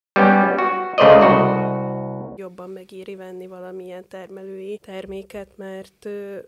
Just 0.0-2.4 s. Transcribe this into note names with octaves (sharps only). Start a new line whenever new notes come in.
G3 B3 C#4 G5
F#4
C#2 C#3 A3 C5 D5 D#5
C2 F#4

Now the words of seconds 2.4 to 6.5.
jobban megéri venni valamilyen termelői terméket, mert